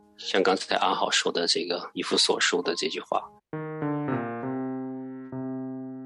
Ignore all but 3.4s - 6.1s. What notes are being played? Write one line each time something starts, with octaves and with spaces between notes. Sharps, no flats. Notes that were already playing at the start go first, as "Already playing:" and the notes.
D#3
D3
C3
A#2
C3
C3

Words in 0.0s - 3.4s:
像刚才阿好说的这个一夫所说的这句话，